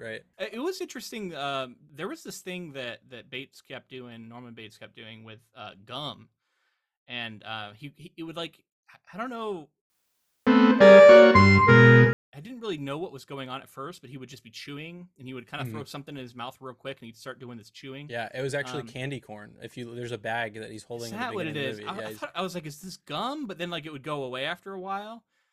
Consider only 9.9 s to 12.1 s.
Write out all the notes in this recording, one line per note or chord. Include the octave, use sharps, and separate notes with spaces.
A3 B3 C4
G3 G#4 A#4 D5
A#3 F#4 C#5
G2 C6
B2 G#3 A#4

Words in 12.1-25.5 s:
I didn't really know what was going on at first, but he would just be chewing, and he would kind of throw something in his mouth real quick, and he'd start doing this chewing. Mm-hmm. Yeah, it was actually Um, candy corn. If you there's a bag that he's holding. Is that what it is? I, movie. I, thought, I was like, is this gum? But then like it would go away after a while.